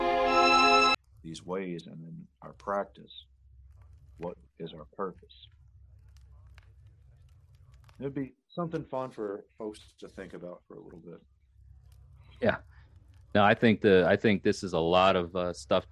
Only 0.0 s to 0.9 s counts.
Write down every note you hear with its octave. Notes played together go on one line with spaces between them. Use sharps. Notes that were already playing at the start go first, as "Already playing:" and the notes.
Already playing: C4 F4 G#4
E6